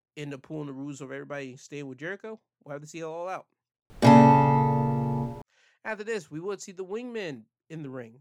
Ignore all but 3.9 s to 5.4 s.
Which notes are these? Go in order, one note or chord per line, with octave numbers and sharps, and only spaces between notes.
A#2 C#3 A4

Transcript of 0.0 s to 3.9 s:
end up pulling the rules of everybody staying with Jericho? We'll have to see it all out.